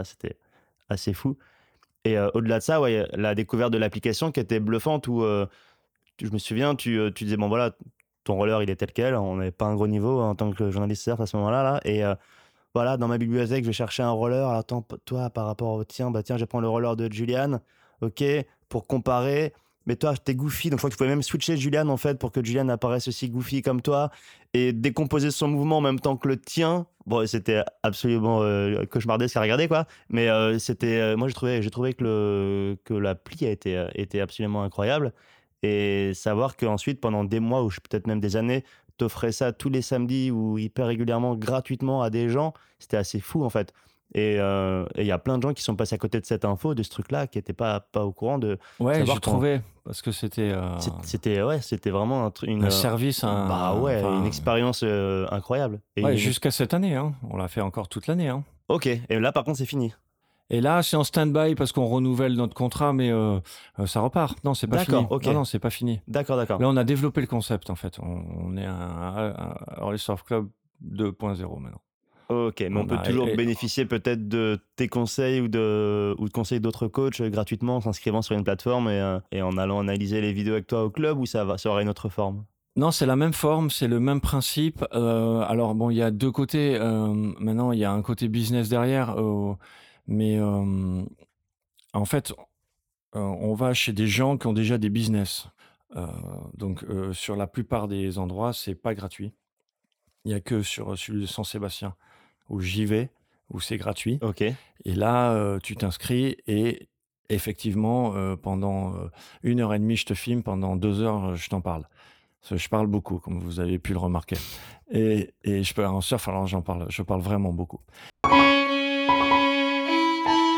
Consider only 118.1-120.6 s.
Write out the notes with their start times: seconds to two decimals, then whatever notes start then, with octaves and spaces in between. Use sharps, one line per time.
118.24 C#6
118.30 C#4 B5
118.39 C#6
118.69 C#4
119.09 B5
119.20 C#6
119.31 B5
119.87 E4
120.26 E4 A5